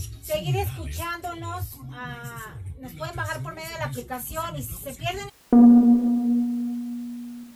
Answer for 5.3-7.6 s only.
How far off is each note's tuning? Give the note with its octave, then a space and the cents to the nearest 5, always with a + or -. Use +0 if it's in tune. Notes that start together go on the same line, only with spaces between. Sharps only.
B3 -45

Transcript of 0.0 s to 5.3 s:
seguir escuchándonos, ah, nos pueden bajar por medio de la aplicación y si se pierden